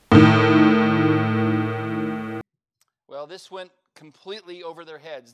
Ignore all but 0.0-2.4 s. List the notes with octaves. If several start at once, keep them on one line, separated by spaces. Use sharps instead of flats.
A2 D#3